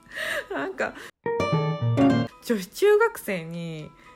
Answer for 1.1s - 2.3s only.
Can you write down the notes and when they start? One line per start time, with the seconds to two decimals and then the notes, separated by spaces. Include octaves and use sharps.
1.26 A#4
1.40 D5
1.52 D#3 G#4 A4
1.81 A#2
1.97 A2 C#3 F#4 D5 F5
2.10 D#2 A#2 A#3 C5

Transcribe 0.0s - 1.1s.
なんか